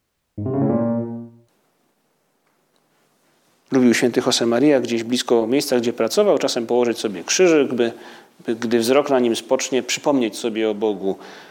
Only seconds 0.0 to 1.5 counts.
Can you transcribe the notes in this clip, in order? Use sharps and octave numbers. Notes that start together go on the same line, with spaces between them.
G#2
C3
C#3
A2
A#2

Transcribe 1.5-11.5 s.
Lubił święty Josemaria gdzieś blisko miejsca, gdzie pracował, czasem położyć sobie krzyżyk, by gdy wzrok na nim spocznie, przypomnieć sobie o Bogu.